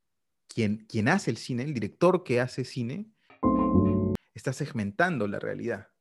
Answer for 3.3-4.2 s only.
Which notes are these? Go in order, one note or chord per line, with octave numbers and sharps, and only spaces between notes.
B1 B2 A3 C4 C6
C6
G1 G2 F#3 A3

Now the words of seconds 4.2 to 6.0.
está segmentando la realidad.